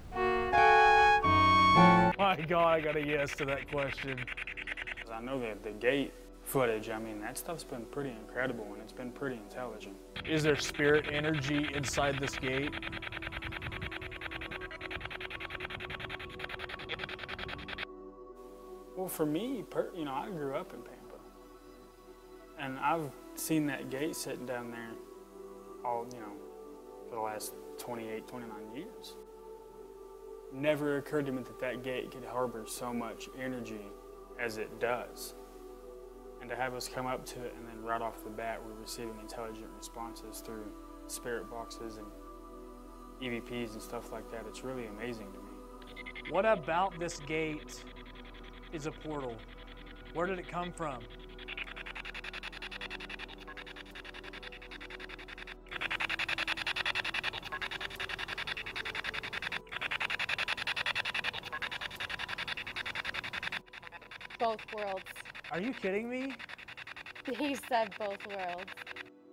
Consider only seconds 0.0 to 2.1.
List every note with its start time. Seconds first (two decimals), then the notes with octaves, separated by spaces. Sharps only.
0.15 A#3 F#4
0.53 F#4 A4 F5 G5 G#5
1.24 F#2 F#3 D#4 C#6
1.74 A2 F3 C#4 F#5 G5 A5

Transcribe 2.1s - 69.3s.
my god, I got a yes to that question. 'Cause I know that the gate footage, I mean, that stuff's been pretty incredible and it's been pretty intelligent. Is there spirit energy inside this gate? Well, for me, per, you know, I grew up in Pampa, and I've seen that gate sitting down there all, you know, for the last 28, 29 years. Never occurred to me that that gate could harbor so much energy as it does. And to have us come up to it and then right off the bat, we're receiving intelligent responses through spirit boxes and EVPs and stuff like that. It's really amazing to me. What about this gate is a portal? Where did it come from? Both worlds. Are you kidding me? He said both worlds.